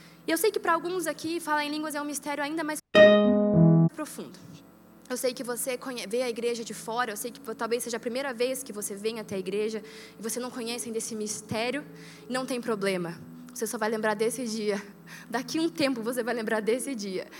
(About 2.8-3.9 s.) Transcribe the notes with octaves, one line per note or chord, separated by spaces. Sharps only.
G#3 D#5
B3
E3